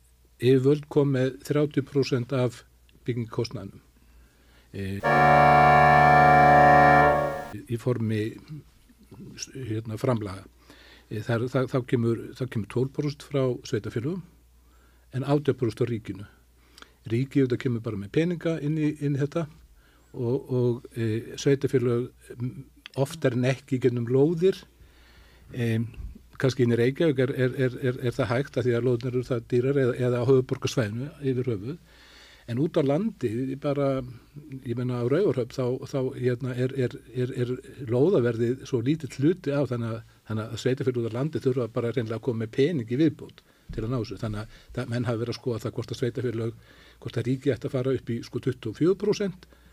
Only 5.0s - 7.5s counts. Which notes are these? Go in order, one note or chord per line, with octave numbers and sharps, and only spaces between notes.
D2 D3 A#3 A#4 C#5 D5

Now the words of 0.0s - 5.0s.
yfirvöld kom með 30% af byggingkostnæðanum e,